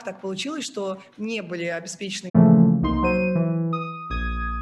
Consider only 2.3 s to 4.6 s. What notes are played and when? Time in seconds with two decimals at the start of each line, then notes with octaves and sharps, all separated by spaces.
2.34 A#2 C#3 E3 F3 A3
2.82 C2 A#3 D#4 C6
3.02 F#3 C5 D#7
3.35 E3
3.73 D#6
4.10 A#1 D#6 G#6